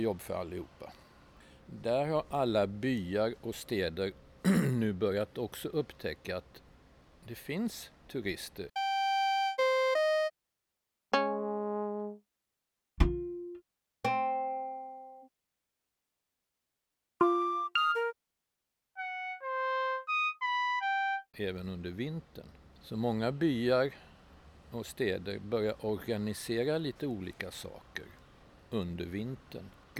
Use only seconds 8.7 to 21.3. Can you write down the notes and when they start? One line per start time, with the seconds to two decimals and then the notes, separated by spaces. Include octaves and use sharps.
8.76 G5
9.58 C5
9.95 D#5
11.13 G#3 C#4
13.00 F4
14.05 C4
17.21 F4 D6
17.75 D#6 F6
17.95 A#4
18.98 F#5
19.43 C5
20.08 D#6
20.42 B5
20.81 G5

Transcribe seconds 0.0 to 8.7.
jobb för allihopa. Där har alla byar och städer nu börjat också upptäcka att det finns turister